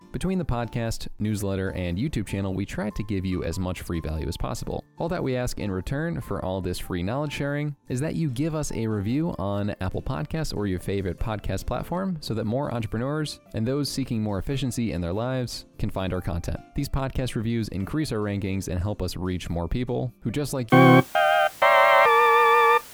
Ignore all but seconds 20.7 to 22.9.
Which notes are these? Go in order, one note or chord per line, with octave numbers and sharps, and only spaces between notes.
C3 E3 C4 F#4 G5 C#6
D#5 F5 G5
C#5 D5 E5 G5 A#5 C6
A#4 A5 D6